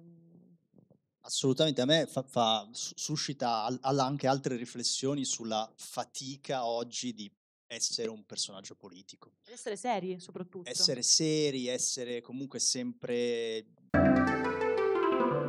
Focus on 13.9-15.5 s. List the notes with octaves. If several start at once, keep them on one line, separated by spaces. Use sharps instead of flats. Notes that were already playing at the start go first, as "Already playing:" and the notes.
F2 D3 G3 E4
C4
G4
A4
B4
A4
G4
F4
E4
C4
B3
D3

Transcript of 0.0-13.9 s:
mm, Assolutamente, a me fa, fa- su- suscita al- al- anche altre riflessioni sulla fatica oggi di essere un personaggio politico. Essere seri, soprattutto. Essere seri, essere comunque sempre